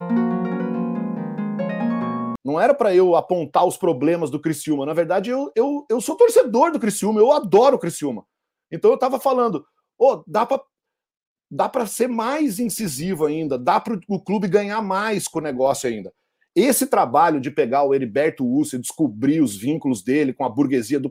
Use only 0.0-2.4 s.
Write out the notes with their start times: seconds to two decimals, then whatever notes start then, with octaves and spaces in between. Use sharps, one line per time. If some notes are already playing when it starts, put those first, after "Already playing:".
Already playing: F3 A#4
0.09 A#3
0.16 F#4
0.30 F#3
0.45 A#4
0.51 C#4
0.60 B4
0.74 F3
0.95 G#3
1.16 D#3
1.38 G#3
1.59 F3 C#5
1.69 D#5
1.80 A#3 G#5
1.90 C#6
2.01 B2 C#6